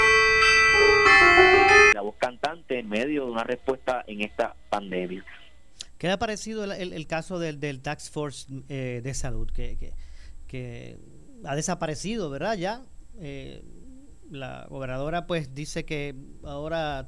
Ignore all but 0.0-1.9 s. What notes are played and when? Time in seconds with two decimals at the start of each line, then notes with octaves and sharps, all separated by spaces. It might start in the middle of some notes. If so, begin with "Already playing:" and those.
Already playing: A4 C#6 E6 G6 B6 D7
0.42 E6 G6 B6 E7
0.74 G#4
0.80 A4
0.87 G#4
1.05 G4 C#6 E6 A6 C7
1.21 F4
1.37 F#4
1.53 G4
1.68 G#4 A6 C7 D#7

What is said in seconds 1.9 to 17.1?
la voz cantante en medio de una respuesta en esta pandemia. ¿Qué ha parecido el, caso del, del Tax Force eh, de Salud? Que, que, que, ha desaparecido, ¿verdad? Ya eh, la gobernadora pues dice que ahora